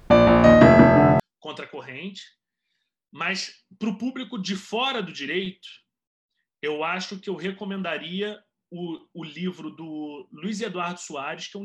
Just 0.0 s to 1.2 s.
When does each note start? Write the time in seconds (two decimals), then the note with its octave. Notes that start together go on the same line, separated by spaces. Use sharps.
0.10 A#1 D5
0.27 A#1
0.44 D#2 D#5
0.61 F1 E5
0.79 F1
0.96 D3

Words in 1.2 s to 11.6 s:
Contra Corrente. Mas para o público de fora do direito, eu acho que eu recomendaria o, o, livro do Luiz Eduardo Soares, que é um